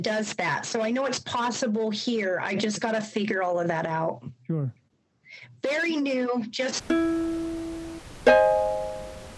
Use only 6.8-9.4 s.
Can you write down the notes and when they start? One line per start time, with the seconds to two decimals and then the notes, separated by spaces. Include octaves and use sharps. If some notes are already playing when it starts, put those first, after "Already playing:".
6.90 E4
8.27 C5 D#5 G#5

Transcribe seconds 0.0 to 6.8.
does that. So I know it's possible here. I just got to figure all of that out. Sure. Very new, just